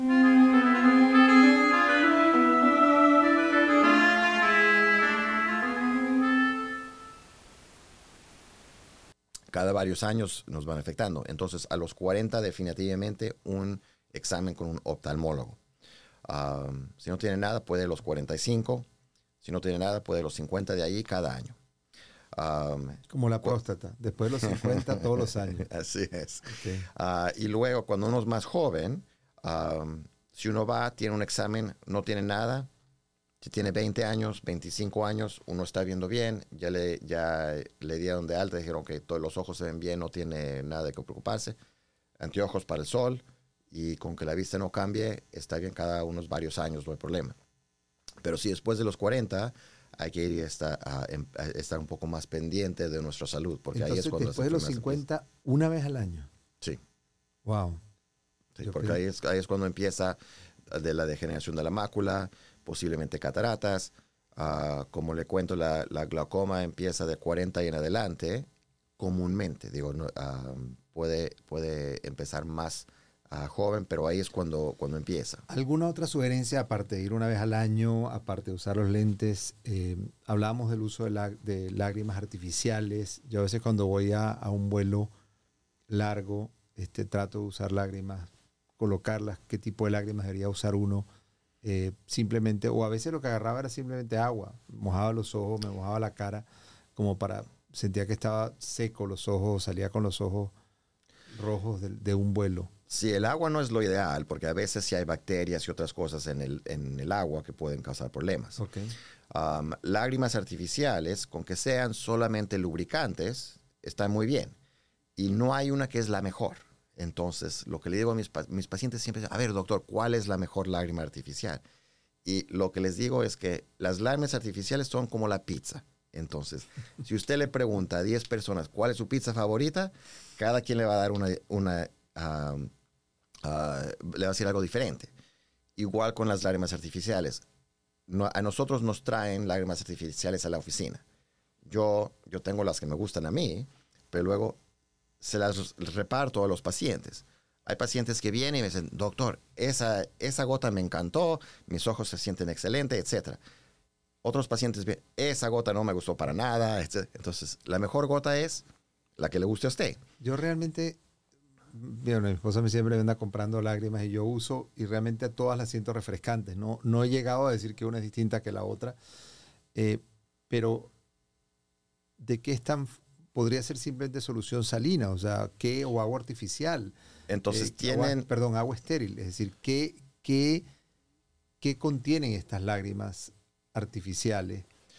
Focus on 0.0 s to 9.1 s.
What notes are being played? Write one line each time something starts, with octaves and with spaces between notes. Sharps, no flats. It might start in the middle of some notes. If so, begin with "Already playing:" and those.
Already playing: C4
F4
G#4
G#4
B3 A4
E4
F4
C4 G#4
A4
G#4
D4
D4 F4
B4
E4 E5
B3
D4
E4 D5
B4
D4 A4
G#4
A3 F4
G#3 E4
A3 D4
E4
E4
F4
B3 G#4
G#4
C4
A4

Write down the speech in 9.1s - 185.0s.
cada varios años nos van afectando. Entonces, a los 40 definitivamente un examen con un oftalmólogo. si no tiene nada, puede a los 45 si no tiene nada, puede los 50 de ahí cada año. Como la próstata, después de los 50 todos los años. Así es. Ah, y luego, cuando uno es más joven, si uno va, tiene un examen, no tiene nada, si tiene 20 años, 25 años, uno está viendo bien, ya le, ya le dieron de alta, dijeron que todos los ojos se ven bien, no tiene nada de que preocuparse. Anteojos para el sol y con que la vista no cambie, está bien cada unos varios años, no hay problema. Pero si después de los 40 hay que ir a, em, a, estar un poco más pendiente de nuestra salud, porque ahí es cuando... Después de los 50, una vez al año. Sí. Wow. Sí, porque ahí es, ahí es, cuando empieza de la degeneración de la mácula, posiblemente cataratas. Ah, como le cuento, la, la, glaucoma empieza de 40 y en adelante, comúnmente. Digo, ah, puede, puede empezar más joven, pero ahí es cuando, cuando empieza. ¿Alguna otra sugerencia, aparte de ir una vez al año, aparte de usar los lentes? Eh, hablábamos del uso de, de, lágrimas artificiales. Yo a veces cuando voy a, a, un vuelo largo, este, trato de usar lágrimas, colocarlas, qué tipo de lágrimas debería usar uno. Eh, simplemente, o a veces lo que agarraba era simplemente agua, mojaba los ojos, me mojaba la cara, como para, sentía que estaba seco los ojos, salía con los ojos rojos de, de un vuelo. Sí, el agua no es lo ideal, porque a veces sí hay bacterias y otras cosas en el, en el agua que pueden causar problemas. Um, lágrimas artificiales, con que sean solamente lubricantes, están muy bien. Y no hay una que es la mejor. Entonces, lo que le digo a mis, mis pacientes siempre es, a ver, doctor, ¿cuál es la mejor lágrima artificial? Y lo que les digo es que las lágrimas artificiales son como la pizza. Entonces, si usted le pregunta a 10 personas cuál es su pizza favorita, cada quien le va a dar una, una le va a decir algo diferente. Igual con las lágrimas artificiales. a nosotros nos traen lágrimas artificiales a la oficina. Yo, yo tengo las que me gustan a mí, pero luego se las reparto a los pacientes. Hay pacientes que vienen y me dicen, doctor, esa, esa gota me encantó, mis ojos se sienten excelentes, etc. Otros pacientes esa gota no me gustó para nada. Entonces, la mejor gota es la que le guste a usted. Yo realmente Bien, mi esposa me siempre anda comprando lágrimas y yo uso y realmente a todas las siento refrescantes. No, no he llegado a decir que una es distinta que la otra, eh, pero ¿de qué están? Podría ser simplemente solución salina, o sea, ¿qué? O agua artificial. Entonces eh, tienen... perdón, agua estéril. Es decir, ¿qué, qué, qué contienen estas lágrimas artificiales?